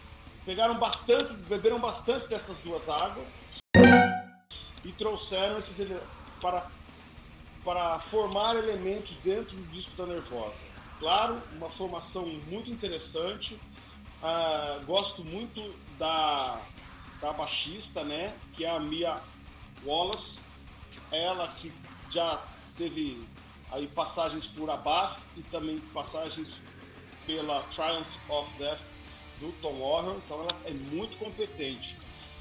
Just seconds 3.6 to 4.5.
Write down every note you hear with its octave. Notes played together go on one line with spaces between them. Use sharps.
G2 F#3 B3 A#5
G5
F#5